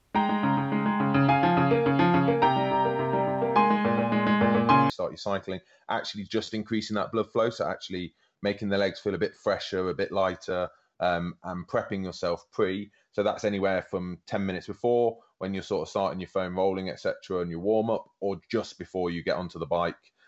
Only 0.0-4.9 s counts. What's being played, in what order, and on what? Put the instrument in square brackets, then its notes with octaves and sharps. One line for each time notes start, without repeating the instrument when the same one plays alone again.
[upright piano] G#3 G5 A#5
G#3
C#3
C#3
G#3
G#3
C#3
C#3
C#3 F5 G#5
F3
C#3
A#3
C#3
F3
C#3
A#3
C3 G5 A#5
G3
C3
A#3
C3
G3
C3
A#3
G#3 G#5 C6
G#3
A#2
A#2
G#3
G#3
A#2
A#2
C#3 G#5 C6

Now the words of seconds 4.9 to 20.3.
start your cycling, actually just increasing that blood flow. So actually making the legs feel a bit fresher, a bit lighter, um, and prepping yourself pre. So that's anywhere from 10 minutes before when you're sort of starting your foam rolling, etc., and your warm up, or just before you get onto the bike